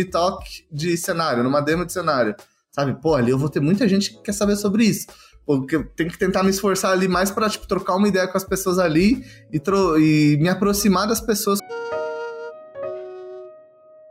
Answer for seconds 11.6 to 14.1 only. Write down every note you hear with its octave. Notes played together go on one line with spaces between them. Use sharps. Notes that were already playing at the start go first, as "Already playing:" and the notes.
Already playing: F#5
A#4
D#5
C#5
F#4 D#5